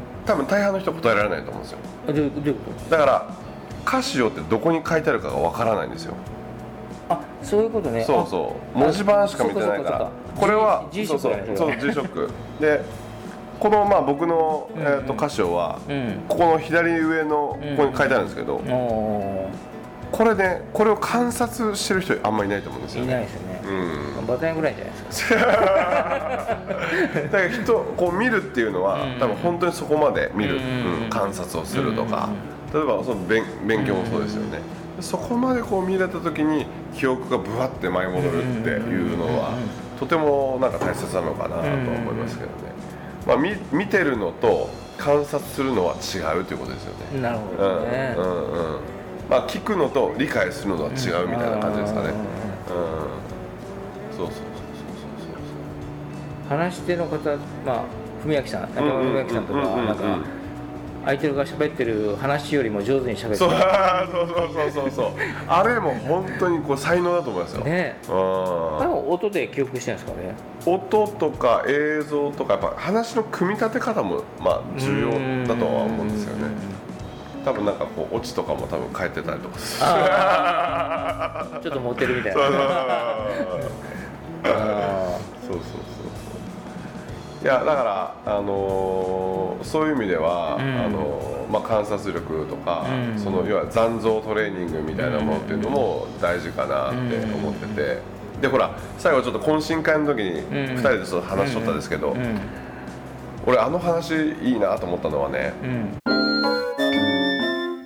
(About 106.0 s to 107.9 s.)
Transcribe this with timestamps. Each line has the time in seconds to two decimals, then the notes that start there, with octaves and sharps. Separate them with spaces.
106.06 D2 C4 G4 E5 F6
106.43 B4 C#5 G#5 B5
106.78 C#3 D#5 A6
106.92 G#2 D4 C#7
107.08 F#3
107.39 C4 F4 E5